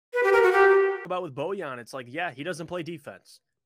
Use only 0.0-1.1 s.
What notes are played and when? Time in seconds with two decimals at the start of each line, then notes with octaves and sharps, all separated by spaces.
0.14 B4
0.23 G4
0.33 A#4
0.43 F#4
0.52 G4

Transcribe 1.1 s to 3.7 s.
about with Bojan. It's like, yeah, he doesn't play defense,